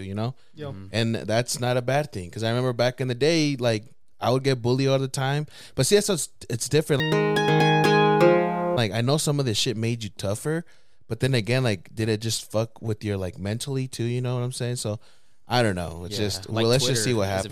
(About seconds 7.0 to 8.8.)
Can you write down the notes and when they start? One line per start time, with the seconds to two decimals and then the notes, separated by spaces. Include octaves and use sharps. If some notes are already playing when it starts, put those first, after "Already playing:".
Already playing: D#3 A#5
7.12 G#3
7.36 G#5
7.48 D#3
7.60 G#5
7.84 G#3 G#5
8.21 F3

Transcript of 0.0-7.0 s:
You know. Yo. Mm-hmm. and that's not a bad thing because I remember back in the day, like I would get bullied all the time. But see, that's what's, it's different.